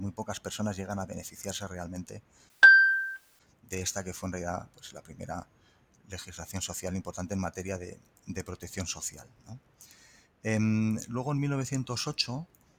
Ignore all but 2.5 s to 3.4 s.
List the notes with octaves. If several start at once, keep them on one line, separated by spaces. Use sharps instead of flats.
G6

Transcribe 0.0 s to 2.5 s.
Muy pocas personas llegan a beneficiarse realmente